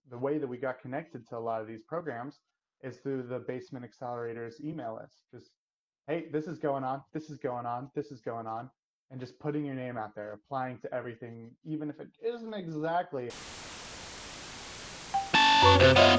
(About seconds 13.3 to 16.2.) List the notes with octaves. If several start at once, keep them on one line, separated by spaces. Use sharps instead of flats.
G5
C#4 A5
F#2 B4 C#6
C#2 C3 C5
B3 F4 C#5 D#5 E5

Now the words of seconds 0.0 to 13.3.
The way that we got connected to a lot of these programs is through the Basement Accelerators email list. Just, hey, this is going on, this is going on, this is going on. And just putting your name out there, applying to everything, even if it isn't exactly